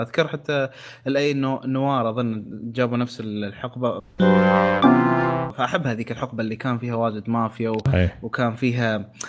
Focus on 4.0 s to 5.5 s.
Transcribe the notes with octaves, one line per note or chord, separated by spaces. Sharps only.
G2 F#3 C5
C3 E3 B3 C#4 F4 D6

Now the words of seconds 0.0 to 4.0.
أذكر حتى الاي نو- نوار أظن جابوا نفس الحقبة.